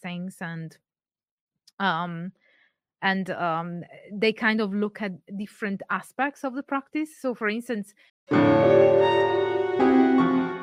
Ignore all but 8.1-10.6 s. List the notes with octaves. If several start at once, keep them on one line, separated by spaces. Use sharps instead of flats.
F2 A2 D3 D4 C#5
F4 G4 D5
A#5
F#4
C4 E4 G4 G#4
F3 C#6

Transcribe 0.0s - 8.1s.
things and um and um, they kind of look at different aspects of the practice. So, for instance,